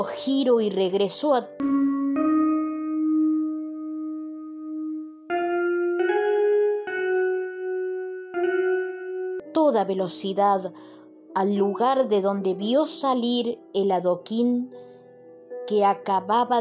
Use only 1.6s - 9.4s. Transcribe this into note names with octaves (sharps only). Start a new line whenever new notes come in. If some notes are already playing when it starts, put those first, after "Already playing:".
Already playing: C#4
D#4
F4
F#4
G#4
F#4
F4
F#4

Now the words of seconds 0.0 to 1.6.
giro y regresó a